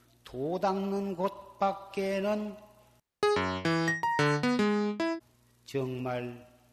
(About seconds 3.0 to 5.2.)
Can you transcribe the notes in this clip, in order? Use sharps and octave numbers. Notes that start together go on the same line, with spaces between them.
G#4
F#2
E3
A#6
A#5
D3
B3
G#3
E4